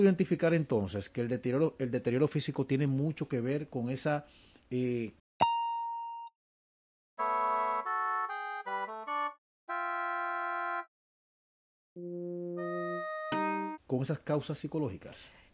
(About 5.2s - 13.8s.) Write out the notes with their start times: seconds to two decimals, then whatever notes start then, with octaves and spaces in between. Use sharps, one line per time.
5.42 A#5
7.19 A3 B3 C#5 E5
7.85 F#4 A4
8.29 G#4 G5
8.66 G3 B4 B5
8.87 A3
9.07 D4 D5 C#6
9.69 F4 E5 G5
11.96 F3
12.58 D#5
13.32 G3 D#4